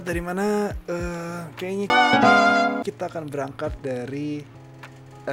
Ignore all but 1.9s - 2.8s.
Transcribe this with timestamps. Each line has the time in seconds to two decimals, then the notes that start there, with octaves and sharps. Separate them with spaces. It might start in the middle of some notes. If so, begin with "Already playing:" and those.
Already playing: B3 D4 F4 F#5
2.13 C#4
2.22 G#3 B3 F5